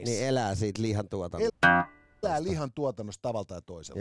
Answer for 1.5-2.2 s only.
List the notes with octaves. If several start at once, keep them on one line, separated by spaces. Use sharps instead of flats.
F2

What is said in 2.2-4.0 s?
elää lihan tuotannosta tavalla tai toisella.